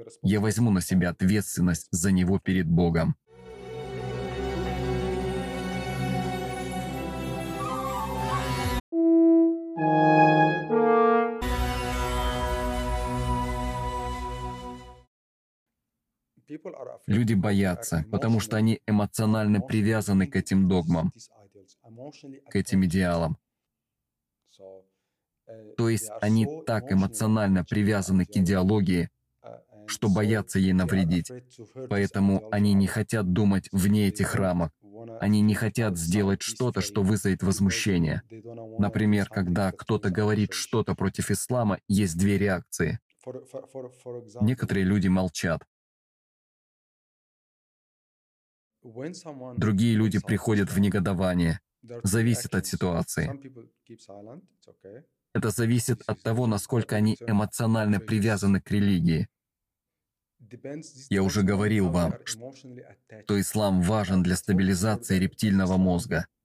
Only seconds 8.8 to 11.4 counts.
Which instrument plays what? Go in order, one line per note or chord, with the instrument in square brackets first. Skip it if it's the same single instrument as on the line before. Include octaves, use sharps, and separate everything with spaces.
[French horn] E4
[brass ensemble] D2 F3 G#5 [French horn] D#3
[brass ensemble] A#3 [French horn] A4